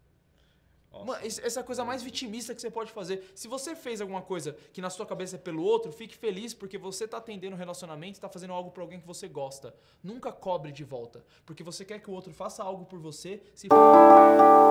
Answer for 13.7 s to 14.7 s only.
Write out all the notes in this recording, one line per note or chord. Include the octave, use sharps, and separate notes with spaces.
D3 A3 G4
E4
G4
F#4
G4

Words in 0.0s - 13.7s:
Mano, essa é a coisa mais vitimista que você pode fazer. Se você fez alguma coisa que na sua cabeça é pelo outro, fique feliz porque você tá atendendo o relacionamento e tá fazendo algo pra alguém que você gosta. Nunca cobre de volta, porque você quer que o outro faça algo por você se